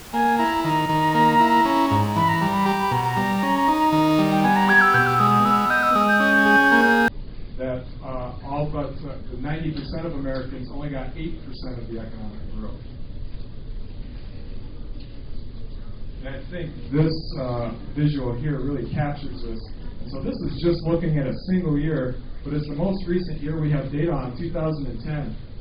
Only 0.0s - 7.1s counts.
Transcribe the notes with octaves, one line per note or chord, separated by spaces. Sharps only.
A#3 G#5
E4 A#5
D#3 A#5
D#3
A#3
E4
C#4
G#2
E3 B5
A#5
G3 A#5
B5
G4 A#5
B5
B2 A#5
A#5
G3
C#4
D#4
D#3
G3
G5
B3 G#5
A#5
G4 G#6
E6
B2 G6
E6
G#3 D#6
B3 E6
D#5 G6
E6
G#3 D#6
G6
C#4
G#4
A#3